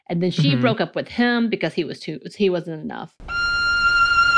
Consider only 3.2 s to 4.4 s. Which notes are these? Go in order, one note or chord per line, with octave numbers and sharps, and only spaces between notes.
F6